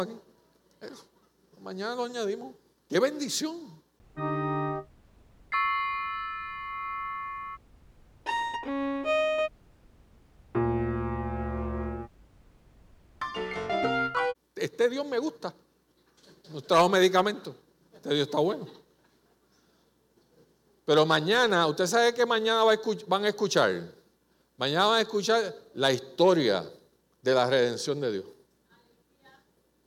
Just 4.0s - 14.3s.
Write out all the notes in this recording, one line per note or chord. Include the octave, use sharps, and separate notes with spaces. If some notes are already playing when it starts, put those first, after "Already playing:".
D3 D#4 G4 D#5
C#6 E6 A6 C7
A#5
C#4
D#5
D2 A#2
C6 D6 A6
B1 A4 F7
F#1 A4 C7
G3 D#4 E4 F5
C3 A#4 F6
B4 G5 C#6 F6